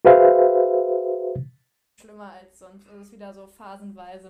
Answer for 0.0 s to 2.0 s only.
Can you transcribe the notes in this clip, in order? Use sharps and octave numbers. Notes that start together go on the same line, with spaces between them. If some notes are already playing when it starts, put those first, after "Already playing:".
F#4 G#4 B4 C5 E5 F5